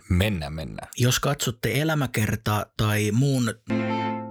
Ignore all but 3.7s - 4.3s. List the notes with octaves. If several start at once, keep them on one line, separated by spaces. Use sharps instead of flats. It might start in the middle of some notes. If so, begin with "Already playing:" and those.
Already playing: A2 A3 C4 F4
A4